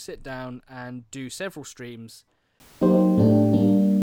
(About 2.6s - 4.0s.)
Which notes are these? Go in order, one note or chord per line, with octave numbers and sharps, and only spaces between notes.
F#3 A#3 D#4 G4 C5
A2 A3 D4 G4
G3 A#3 D4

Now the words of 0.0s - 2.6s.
sit down and do several streams